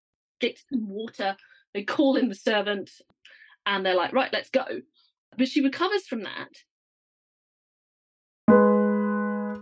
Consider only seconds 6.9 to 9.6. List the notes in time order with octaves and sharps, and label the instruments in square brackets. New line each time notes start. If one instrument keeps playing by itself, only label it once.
[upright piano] G#3 B4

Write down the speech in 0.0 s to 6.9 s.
gets some water, they call in the servant, and they're like, right, let's go. But she recovers from that.